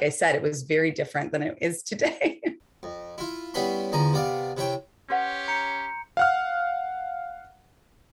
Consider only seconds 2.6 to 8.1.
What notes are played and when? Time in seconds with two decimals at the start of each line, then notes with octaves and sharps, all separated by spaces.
2.83 F2
3.18 E4 F4
3.54 G3 B3 C#4 E4 B5 C6
3.92 E2 D3 F3 G#5 A#5
4.13 C3 B3 D5 F5
4.57 C3 E4 C#5 G5
5.10 C#4 G4 B4 C#5 F#5 C6
5.48 A#5 G6 C#7
6.17 F5 F#5 F6